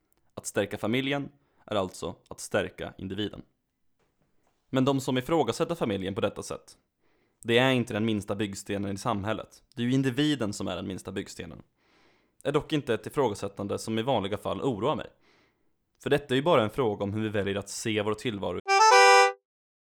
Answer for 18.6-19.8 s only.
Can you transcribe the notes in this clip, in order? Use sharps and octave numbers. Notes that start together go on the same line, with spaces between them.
G4
A4
G4 B4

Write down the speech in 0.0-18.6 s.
Att stärka familjen är alltså att stärka individen. Men de som ifrågasätter familjen på detta sätt det är inte den minsta byggstenen i samhället. Det är ju individen som är den minsta byggstenen. Är dock inte ett ifrågasättande som i vanliga fall oroar mig. För detta är ju bara en fråga om hur vi väljer att se vår tillvaro